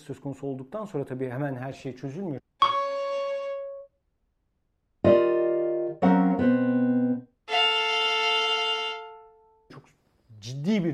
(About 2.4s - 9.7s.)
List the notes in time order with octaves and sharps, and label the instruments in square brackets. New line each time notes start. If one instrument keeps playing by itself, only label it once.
[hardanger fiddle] C#5 [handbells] C#6
[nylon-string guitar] D#3 F4 G4 D5 D#5
F#3 C4 C#4 A#4 F5 F#5
B2 B3 C4
[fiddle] A4 F5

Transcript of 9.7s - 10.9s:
Çok ciddi bir